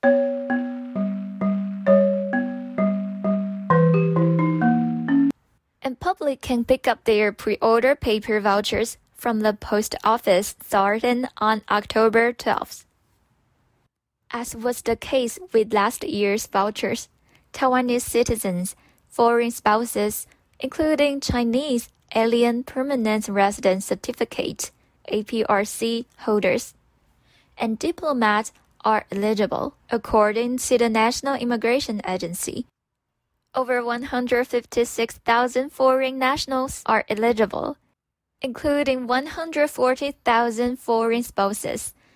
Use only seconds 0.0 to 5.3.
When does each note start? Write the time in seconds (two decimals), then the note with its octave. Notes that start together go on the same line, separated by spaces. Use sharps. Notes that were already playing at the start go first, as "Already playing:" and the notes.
0.03 B3 C#5
0.50 B3
0.96 G3
1.41 G3
1.87 G3 C#5
2.33 B3
2.78 G3
3.24 G3
3.70 E3 B4
3.94 G4
4.16 E3 E4
4.39 D#4
4.62 A#3
5.08 C#4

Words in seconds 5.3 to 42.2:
and public can pick up their pre-order paper vouchers from the post office starting on October 12th. As was the case with last year's vouchers, Taiwanese citizens, foreign spouses, including Chinese, Alien Permanent Resident Certificate APRC holders and diplomats are eligible according to the National Immigration Agency. Over 156,000 foreign nationals are eligible, including 140,000 foreign spouses